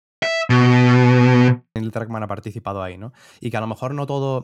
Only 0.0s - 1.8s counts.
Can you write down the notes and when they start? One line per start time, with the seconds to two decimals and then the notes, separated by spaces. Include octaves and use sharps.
0.23 E5
0.50 B2